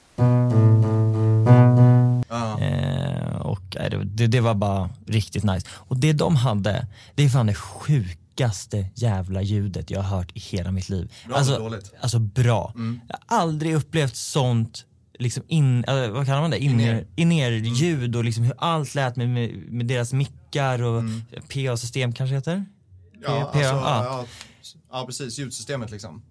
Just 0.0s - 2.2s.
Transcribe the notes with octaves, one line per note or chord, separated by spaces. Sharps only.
B2
A2
A2
A2
B2
B2